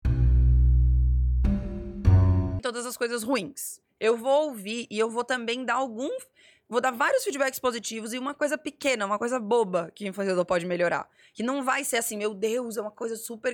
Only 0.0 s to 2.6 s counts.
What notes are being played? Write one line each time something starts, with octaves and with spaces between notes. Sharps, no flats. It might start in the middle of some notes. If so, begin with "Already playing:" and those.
B1
G3 F4
F#2 F4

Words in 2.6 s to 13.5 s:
todas as coisas ruins. Eu vou ouvir e eu vou também dar algum vou dar vários feedbacks positivos e uma coisa pequena, uma coisa boba que o influenciador pode melhorar. Que não vai ser assim, meu Deus, é uma coisa super